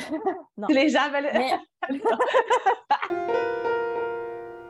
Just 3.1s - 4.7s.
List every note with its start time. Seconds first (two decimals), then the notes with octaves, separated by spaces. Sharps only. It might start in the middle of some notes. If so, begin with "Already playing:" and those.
Already playing: F4 G4
3.28 A#4
3.34 B4
3.65 A#4
3.96 A#4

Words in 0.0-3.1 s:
Non. Les gens veulent. mais,